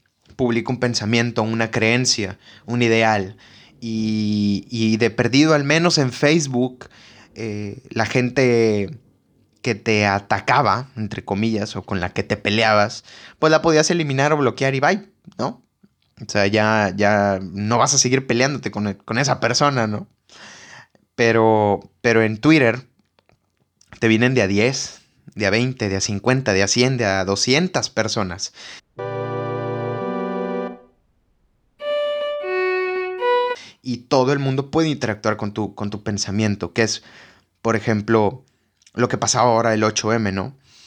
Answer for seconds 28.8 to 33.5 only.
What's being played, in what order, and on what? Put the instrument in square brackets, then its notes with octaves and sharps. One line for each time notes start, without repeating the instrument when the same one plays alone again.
[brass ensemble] A#2 D3 [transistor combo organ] G4 B4 D5
[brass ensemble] F#3 A#3 B3
[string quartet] D5
F#4
B4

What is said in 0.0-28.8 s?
publica un pensamiento, una creencia, un ideal. Y, de perdido, al menos en Facebook, eh, la gente que te atacaba, entre comillas, o con la que te peleabas, pues la podías eliminar o bloquear y bye, ¿no? O sea, ya, ya no vas a seguir peleándote con, con esa persona, ¿no? Pero, pero en Twitter te vienen de a 10, de a 20, de a 50, de a 100, de a 200 personas.